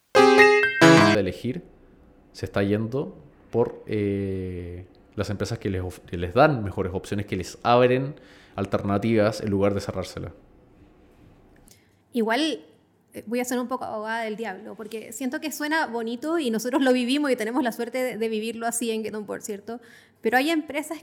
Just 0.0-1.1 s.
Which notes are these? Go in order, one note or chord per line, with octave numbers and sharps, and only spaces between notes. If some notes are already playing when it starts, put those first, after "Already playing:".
C4 G4 G#4 C5
G#4 A#6 C7 E7
G6
C#3 E3 E4
G#2 E4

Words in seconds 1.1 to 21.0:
de elegir se está yendo por eh, las empresas que les, que les dan mejores opciones, que les abren alternativas en lugar de cerrársela. Igual eh, voy a ser un poco abogada del diablo, porque siento que suena bonito y nosotros lo vivimos y tenemos la suerte de, vivirlo así en Get por cierto. Pero hay empresas